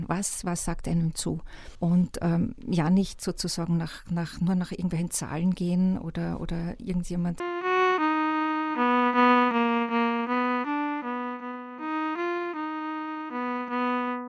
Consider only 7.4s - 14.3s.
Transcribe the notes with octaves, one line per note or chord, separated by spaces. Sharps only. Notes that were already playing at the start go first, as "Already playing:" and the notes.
Already playing: F4
F#4
D#4
B3
B3
A#3
A#3
B3
D4
B3
B3
D#4
F4
D#4
B3
B3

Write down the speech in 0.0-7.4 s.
Was, was sagt einem zu? Und ähm, ja, nicht sozusagen nach, nach, nur nach irgendwelchen Zahlen gehen oder, oder irgendjemand